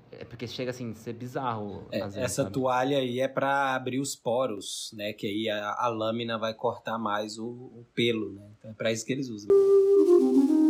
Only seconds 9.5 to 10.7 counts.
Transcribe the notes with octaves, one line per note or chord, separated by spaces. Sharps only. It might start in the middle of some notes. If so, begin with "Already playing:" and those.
Already playing: G4
D#4
F4
C4
C#4
D#4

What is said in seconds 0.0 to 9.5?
É porque chega assim, a ser bizarro. É, vezes, essa sabe? toalha aí é pra abrir os poros, né? Que aí a, a lâmina vai cortar mais o, o pelo, né? Então é pra isso que eles usam.